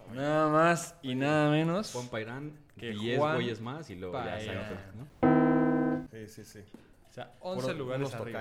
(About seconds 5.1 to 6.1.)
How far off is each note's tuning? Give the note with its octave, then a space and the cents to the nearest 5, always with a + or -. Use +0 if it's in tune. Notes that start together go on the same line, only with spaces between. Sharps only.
D#3 +15 C4 -45 E4 +0